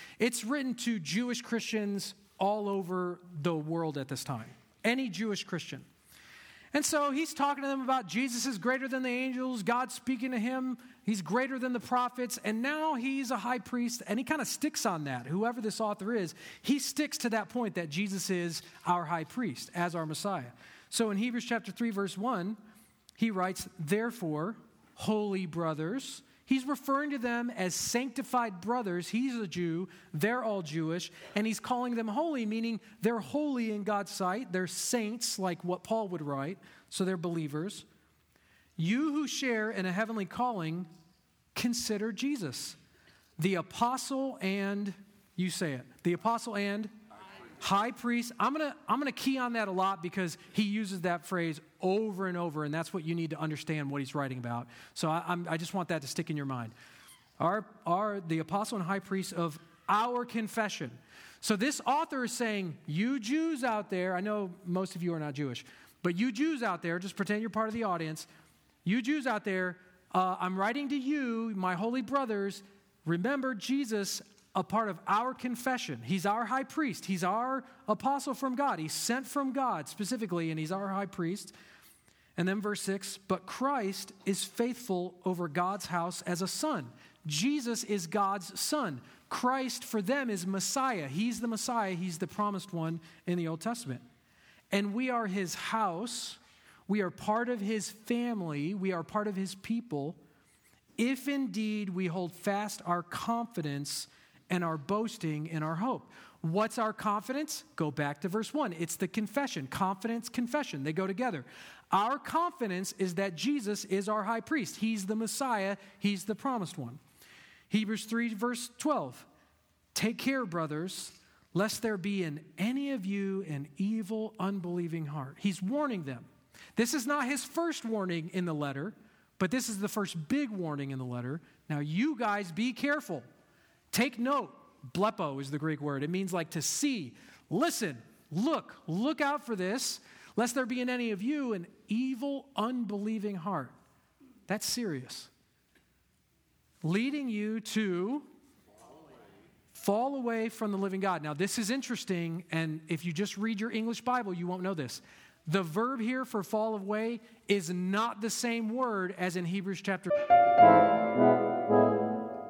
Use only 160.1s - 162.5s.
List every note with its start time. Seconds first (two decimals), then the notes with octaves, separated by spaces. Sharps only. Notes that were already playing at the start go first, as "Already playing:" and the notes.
Already playing: D5
160.30 F5
160.58 G#2 E3 A3 C4 E4 F5
161.13 B2 G#3 B3 E4
161.68 A2 G#3 B3 E4 G#4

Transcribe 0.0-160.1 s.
It's written to Jewish Christians all over the world at this time. Any Jewish Christian. And so he's talking to them about Jesus is greater than the angels, God speaking to him, he's greater than the prophets, and now he's a high priest, and he kind of sticks on that. Whoever this author is, he sticks to that point that Jesus is our high priest as our Messiah. So in Hebrews chapter 3, verse 1, he writes, Therefore, holy brothers, He's referring to them as sanctified brothers. He's a Jew, they're all Jewish, and he's calling them holy, meaning they're holy in God's sight. They're saints, like what Paul would write, so they're believers. You who share in a heavenly calling, consider Jesus, the apostle and, you say it, the apostle and high priest. I'm to I'm to key on that a lot because he uses that phrase over and over, and that's what you need to understand what he's writing about. So I, I just want that to stick in your mind. Our, our, the apostle and high priest of our confession. So this author is saying, You Jews out there, I know most of you are not Jewish, but you Jews out there, just pretend you're part of the audience. You Jews out there, uh, I'm writing to you, my holy brothers, remember Jesus a part of our confession. He's our high priest. He's our apostle from God. He's sent from God specifically, and he's our high priest. And then verse 6 But Christ is faithful over God's house as a son. Jesus is God's son. Christ for them is Messiah. He's the Messiah, he's the promised one in the Old Testament. And we are his house. We are part of his family. We are part of his people. If indeed we hold fast our confidence and our boasting in our hope. What's our confidence? Go back to verse 1. It's the confession. Confidence, confession. They go together. Our confidence is that Jesus is our high priest. He's the Messiah, He's the promised one. Hebrews 3, verse 12. Take care, brothers, lest there be in any of you an evil, unbelieving heart. He's warning them. This is not his first warning in the letter, but this is the first big warning in the letter. Now, you guys be careful. Take note blepo is the Greek word. It means like to see, listen, look, look out for this, lest there be in any of you an evil, unbelieving heart. That's serious. Leading you to fall away from the living God. Now, this is interesting, and if you just read your English Bible, you won't know this. The verb here for fall away is not the same word as in Hebrews chapter